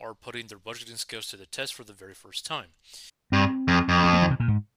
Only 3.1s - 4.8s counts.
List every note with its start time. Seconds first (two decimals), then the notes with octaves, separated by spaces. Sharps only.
3.32 G2 C4
3.68 F2
3.89 F2
4.04 C4
4.13 A#3
4.22 D#3
4.30 C3
4.40 A#2
4.48 G#2